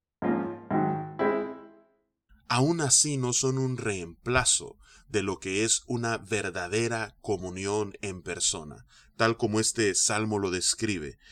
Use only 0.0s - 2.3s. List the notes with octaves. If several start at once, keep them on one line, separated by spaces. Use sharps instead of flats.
G#2 F3 A#3 C#4 F4
G#2 D#3 F#3
G#3 C4 E4